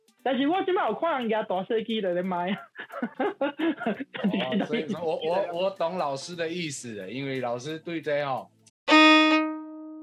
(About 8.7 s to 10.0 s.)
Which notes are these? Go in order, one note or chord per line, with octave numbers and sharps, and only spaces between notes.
D#4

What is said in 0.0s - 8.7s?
但是我即摆有看人家大飞机在咧卖，哦，所以 我我我懂老师的意思了，因为老师对这哦，